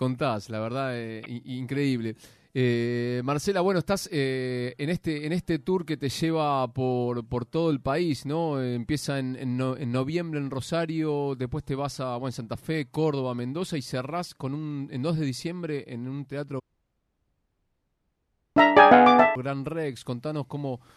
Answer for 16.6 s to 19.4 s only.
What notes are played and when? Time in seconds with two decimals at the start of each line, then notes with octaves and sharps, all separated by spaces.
18.56 D4 E5 A#5
18.77 G#4 D5 G5 G#5 A#5
18.91 B3 D#5 F5 F#5 G#5
19.06 D6
19.19 E5 A5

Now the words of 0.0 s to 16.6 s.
contás, la verdad, eh, increíble. Eh, Marcela, bueno, estás eh, en este en este tour que te lleva por, por todo el país, ¿no? empieza en, en, noviembre en Rosario, después te vas a bueno, Santa Fe, Córdoba, Mendoza y cerrás con un en 2 de diciembre en un teatro